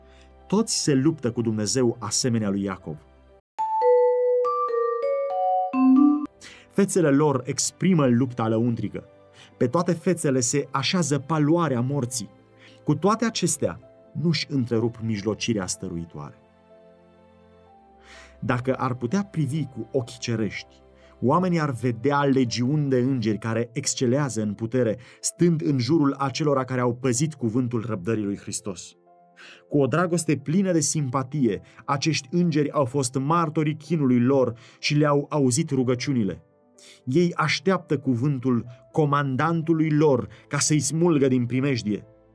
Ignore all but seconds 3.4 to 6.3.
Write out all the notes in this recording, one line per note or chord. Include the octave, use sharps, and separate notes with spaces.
A5
B4
D6
A#4
C#5
F#5
C4
D4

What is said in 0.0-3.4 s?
Toți se luptă cu Dumnezeu asemenea lui Iacov.